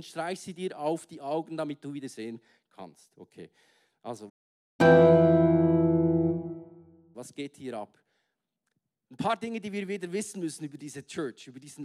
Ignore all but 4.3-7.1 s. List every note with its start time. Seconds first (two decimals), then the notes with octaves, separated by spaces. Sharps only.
4.80 F2 E3 E4 G5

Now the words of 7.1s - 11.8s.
was geht hier ab? Ein paar Dinge, die wir wieder wissen müssen über diese Church, über diesen